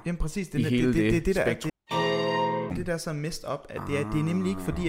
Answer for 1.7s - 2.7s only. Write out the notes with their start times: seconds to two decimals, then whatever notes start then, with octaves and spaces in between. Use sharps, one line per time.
1.91 E2 B2 A3 C4 C5 A#5 D6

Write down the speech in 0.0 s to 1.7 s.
Jamen præcis, det, I det, hele det, det, det det, der, er- det spektrum.